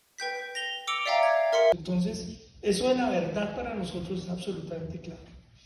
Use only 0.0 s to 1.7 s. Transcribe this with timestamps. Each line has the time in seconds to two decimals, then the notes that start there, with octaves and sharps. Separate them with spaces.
0.18 B4 G5 G6 B6
0.55 A#6 F7 G7
0.87 D6 E6 C#7 D7 F7 G7
1.06 D5 E5 F5 G5 A#5
1.23 G#6
1.53 A#4 E5 C6 C#7